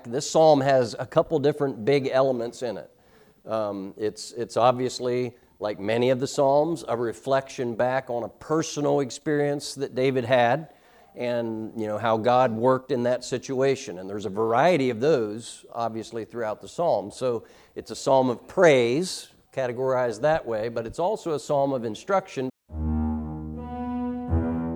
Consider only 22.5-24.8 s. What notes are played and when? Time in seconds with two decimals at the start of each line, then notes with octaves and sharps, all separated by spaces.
22.73 D#2
23.57 B3
24.30 E2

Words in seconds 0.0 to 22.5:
This psalm has a couple different big elements in it. Um, it's, it's obviously, like many of the psalms, a reflection back on a personal experience that David had and you know how God worked in that situation. And there's a variety of those, obviously, throughout the psalm. So it's a psalm of praise, categorized that way, but it's also a psalm of instruction